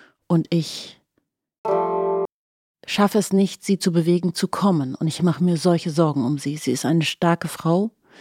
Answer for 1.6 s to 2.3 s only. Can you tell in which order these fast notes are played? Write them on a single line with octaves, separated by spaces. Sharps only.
A3 G3 F3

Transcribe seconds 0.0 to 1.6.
und ich